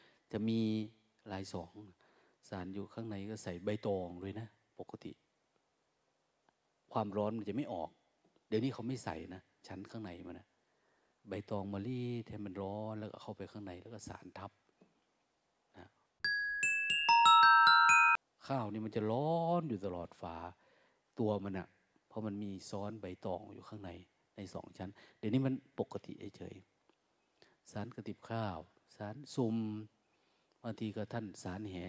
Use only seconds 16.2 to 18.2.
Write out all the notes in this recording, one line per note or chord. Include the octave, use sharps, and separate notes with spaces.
G#6
E7
F7
A#5
E6
G6
F6
D#7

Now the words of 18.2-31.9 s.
ข้าวนี่มันจะร้อนอยู่ตลอดฝาตัวมันอะเพราะมันมีซ้อนใบตองอยู่ข้างในในสองชั้น เดี๋ยวนี้มันปกติเฉยสารกระติบข้าวสารซุ่มบางทีก็ท่านสารแห